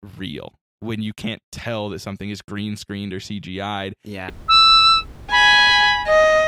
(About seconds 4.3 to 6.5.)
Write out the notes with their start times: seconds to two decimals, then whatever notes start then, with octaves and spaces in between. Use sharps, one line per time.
4.48 E6
5.32 G#5 B5
6.08 D#5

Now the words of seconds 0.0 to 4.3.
real. When you can't tell that something is green screened or CGI'd Yeah.